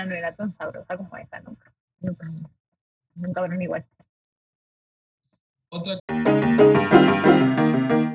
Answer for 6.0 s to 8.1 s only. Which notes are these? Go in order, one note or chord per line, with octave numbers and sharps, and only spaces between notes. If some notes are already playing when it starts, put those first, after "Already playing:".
D#2
C#3 G#3 D#4
D#2
C#3 G#3 D#4
G2
D#3 G3 C4 F4
G2
D#3 G3 C4 F4
C3
D#3 A#3
C3
D#3 A#3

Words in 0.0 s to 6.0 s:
no era tan sabrosa como esta nunca. Nunca, nunca fueron igual. Otra